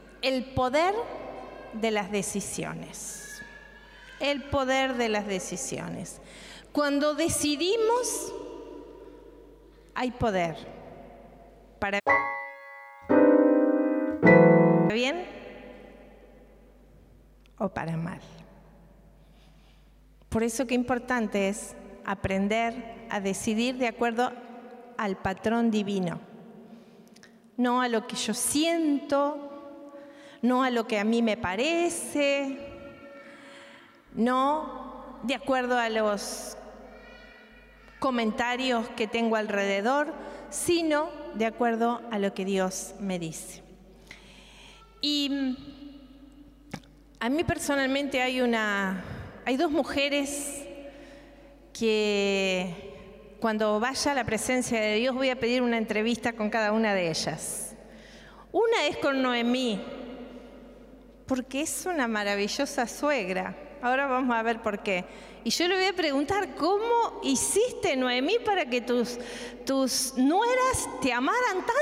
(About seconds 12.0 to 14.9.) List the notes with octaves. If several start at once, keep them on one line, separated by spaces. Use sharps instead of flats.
C#5 G#5 A#5 C#6 B6 C7
C4 D4 D#4 G4 B4
E3 F#3 A3 B4 C5 B6